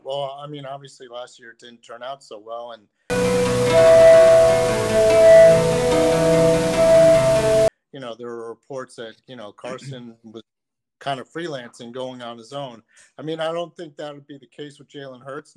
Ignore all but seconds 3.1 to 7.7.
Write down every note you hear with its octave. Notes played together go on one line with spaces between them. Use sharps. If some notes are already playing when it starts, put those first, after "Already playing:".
Already playing: F#2 B2 F#3 B4
C4
B2
G3 E4
F#4
B2 G4
E4
C4
F#4
B2
G3
A2
A3
C4 E4
E3
C3
B3
C3 D#4
E3
C3
F#3
C3 E4
D#3
C3
A3